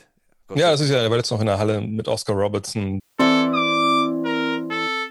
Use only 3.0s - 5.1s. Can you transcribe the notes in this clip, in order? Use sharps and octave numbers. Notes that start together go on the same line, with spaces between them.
E3 C4 E4 A4 D5
D6
A#4
A4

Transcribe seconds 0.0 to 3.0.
Ja. Gott ja, das ist ja, der war jetzt noch in der Halle mit Oscar Robertson.